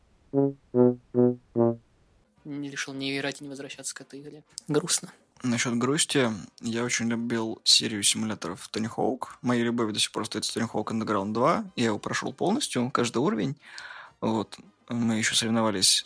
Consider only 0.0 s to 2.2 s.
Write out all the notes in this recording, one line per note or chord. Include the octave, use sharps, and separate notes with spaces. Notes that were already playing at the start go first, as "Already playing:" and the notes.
C#3
B2
B2
A#2